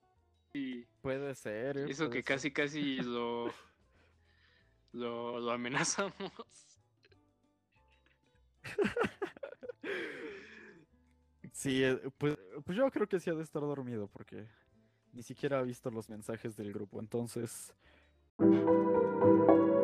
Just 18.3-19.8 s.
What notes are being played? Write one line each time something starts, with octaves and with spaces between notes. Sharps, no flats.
A2 E3 G3
B4
A#4
A2 E3 G3 B4
C#5